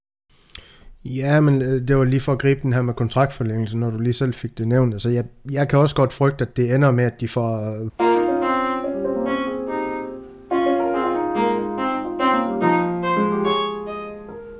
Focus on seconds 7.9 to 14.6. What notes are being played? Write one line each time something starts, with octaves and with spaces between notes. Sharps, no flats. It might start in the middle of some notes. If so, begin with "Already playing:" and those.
A#3 F4
D#4
C#4
C4
C#4
G3
C4
A#3
C4 C#4
G#4
D#4 G4
C#4 F4
C#4
A#4
C4 G#4
F4
D#4
G#3 A#3
D#4
C4 D#4
D#4
F4
C4 C#4
A#3
G3
F3 D#4
C5
G#3
G4
G#4 C#5
D#5
A#4